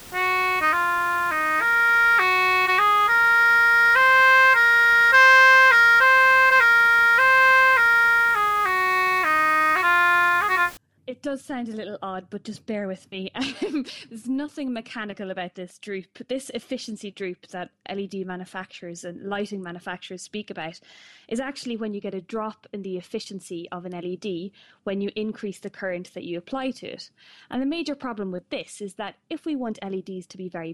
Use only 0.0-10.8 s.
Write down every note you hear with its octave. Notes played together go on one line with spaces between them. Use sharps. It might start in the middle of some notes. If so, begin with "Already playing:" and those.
F#4
D#4
F4
D#4
A#4
F#4
F#4
G#4
A#4
C5
A#4
C5
A#4
C5
C5
A#4
C5
A#4
G#4
F#4
D#4
F#4
F4
G#4
F#4
F4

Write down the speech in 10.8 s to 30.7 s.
It does sound a little odd, but just bear with me. Um, there's nothing mechanical about this droop. This efficiency droop that LED manufacturers and lighting manufacturers speak about is actually when you get a drop in the efficiency of an LED when you increase the current that you apply to it. And the major problem with this is that if we want LEDs to be very